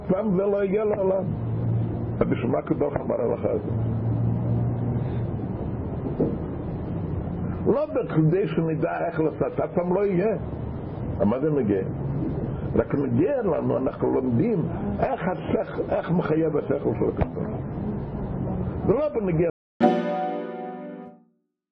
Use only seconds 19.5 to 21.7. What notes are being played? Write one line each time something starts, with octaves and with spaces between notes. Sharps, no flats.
F3 G3 A#3 B3 D4 F#4